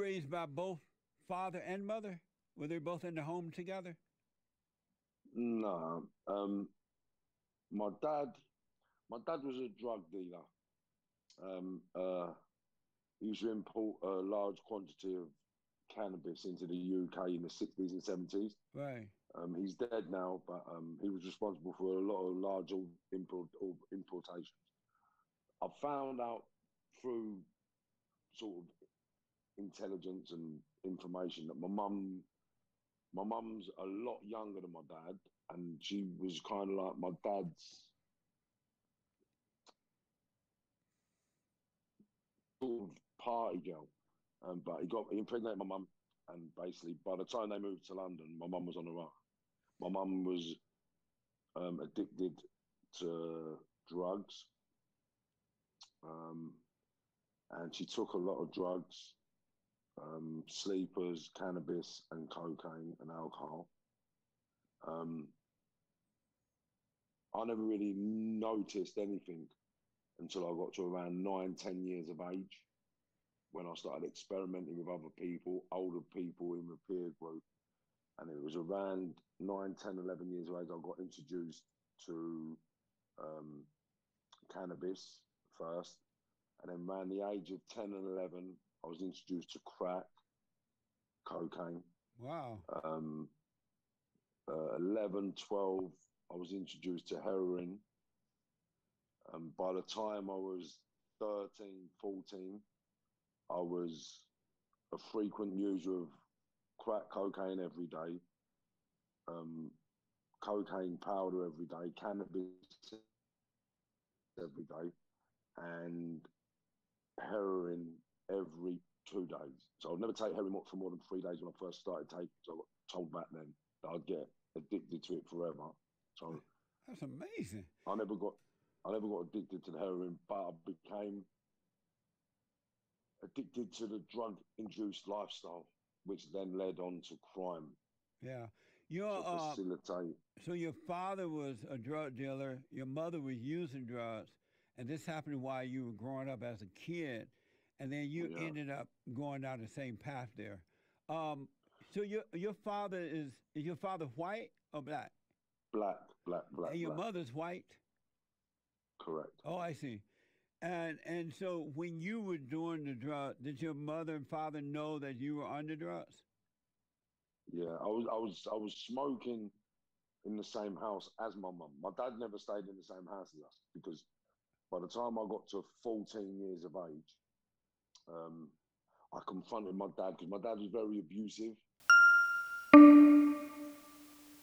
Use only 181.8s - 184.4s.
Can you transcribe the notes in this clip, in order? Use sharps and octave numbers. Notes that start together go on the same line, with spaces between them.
F6
D4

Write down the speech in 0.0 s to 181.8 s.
raised by both father and mother? Were they both in the home together? No. Um, my dad, my dad was a drug dealer. Um, uh, he used to import a large quantity of cannabis into the UK in the 60s and 70s. Right. Um, he's dead now, but um, he was responsible for a lot of large import, importations. I found out through sort of intelligence and information that my mum, my mum's a lot younger than my dad, and she was kind of like my dad's sort of party girl. Um, but he got he impregnated my mum, and basically by the time they moved to London, my mum was on her own. My mum was um, addicted to drugs, um, and she took a lot of drugs, um, sleepers, cannabis, and cocaine and alcohol. Um, I never really noticed anything until I got to around nine, ten years of age, when I started experimenting with other people, older people in the peer group, and it was around 9, 10, 11 years of age I got introduced to um, cannabis first, and then around the age of 10 and 11, I was introduced to crack, cocaine. Wow. Um, uh, 11, 12, I was introduced to heroin. And by the time I was 13, 14, I was a frequent user of crack cocaine every day, um, cocaine powder every day, cannabis every day, and heroin every two days. So I'd never take heroin for more than three days when I first started taking. So I got told back then that I'd get addicted to it forever. So that's amazing. I never got, I never got addicted to the heroin, but I became addicted to the drug-induced lifestyle which then led on to crime. Yeah. Your uh, so your father was a drug dealer. Your mother was using drugs, and this happened while you were growing up as a kid, and then you Yeah. ended up going down the same path there. Um, so your your father is is your father white or black? Black, black, black. and your black. mother's white. Correct. Oh, I see. And and so when you were doing the drug, did your mother and father know that you were under drugs? Yeah, I was, I was, I was smoking in the same house as my mum. My dad never stayed in the same house as us because by the time I got to 14 years of age, um, I confronted my dad because my dad was very abusive